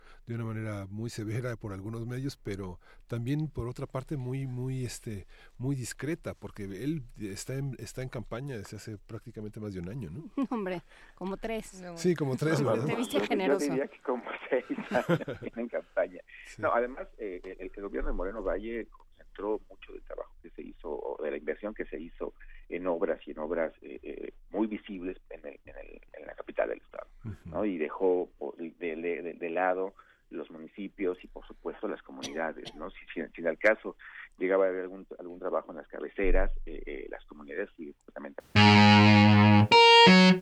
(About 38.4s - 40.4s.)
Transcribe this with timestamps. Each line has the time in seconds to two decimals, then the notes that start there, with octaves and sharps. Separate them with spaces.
38.56 G#2
39.72 A#4
40.07 F#3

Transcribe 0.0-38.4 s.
de una manera muy severa por algunos medios, pero también por otra parte muy, muy, este, muy discreta, porque él está en, está en campaña desde hace prácticamente más de un año, ¿no? Hombre, como tres. Sí, como tres, ¿verdad? Yo- yo generoso. diría que como seis años en campaña. No, además, eh, el, el gobierno de Moreno Valle concentró mucho del trabajo que se hizo, o de la inversión que se hizo en obras y en obras eh, eh, muy visibles en, el- en, el- en la capital del estado, ¿no? Y dejó de, de- de- de lado los municipios y, por supuesto, las comunidades, ¿no? Si, si, si en el caso llegaba a haber algún, algún trabajo en las cabeceras, eh, eh, las comunidades siguen completamente